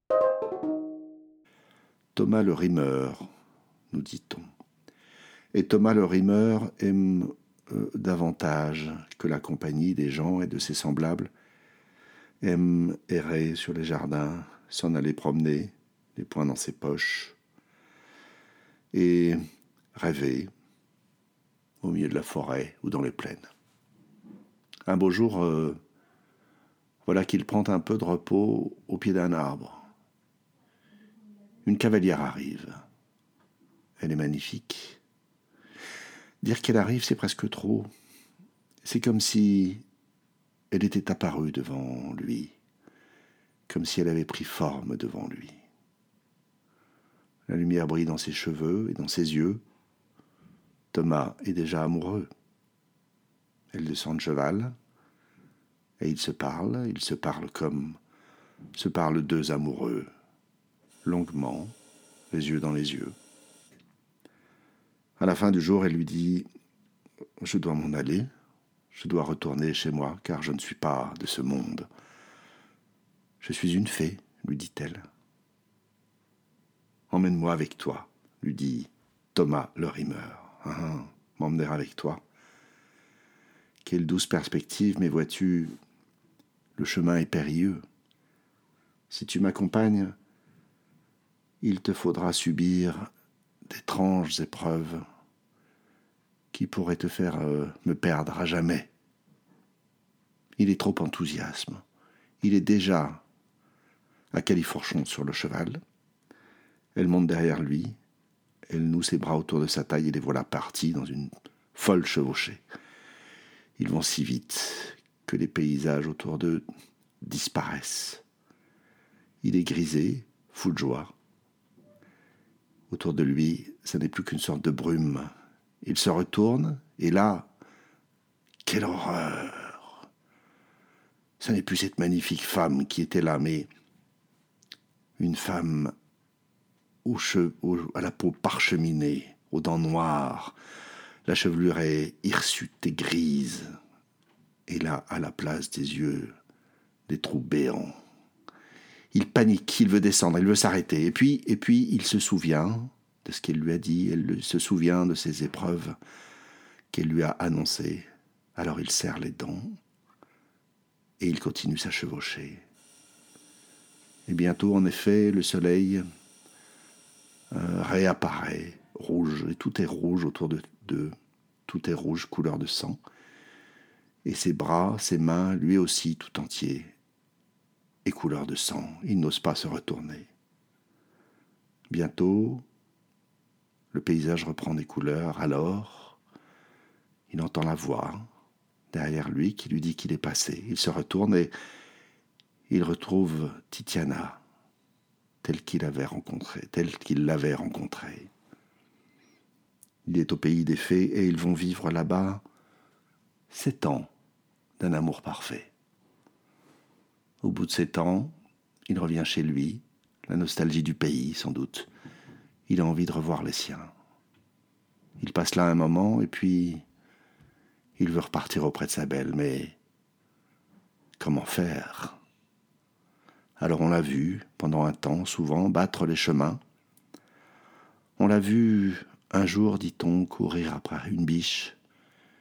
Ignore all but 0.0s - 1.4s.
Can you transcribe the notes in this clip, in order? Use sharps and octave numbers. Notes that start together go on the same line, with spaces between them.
C5 D#5
C5
A4
F#4
D#4